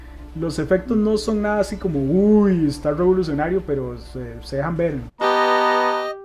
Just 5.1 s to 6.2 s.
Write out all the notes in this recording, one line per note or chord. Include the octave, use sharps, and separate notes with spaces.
B3 G4 B4 D#5 A5 A#5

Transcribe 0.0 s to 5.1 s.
Los efectos no son nada así como, uy, está revolucionario, pero se, se dejan ver.